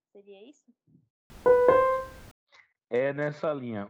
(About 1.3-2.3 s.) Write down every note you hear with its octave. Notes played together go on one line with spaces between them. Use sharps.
B4
C5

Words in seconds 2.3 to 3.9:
é nessa linha.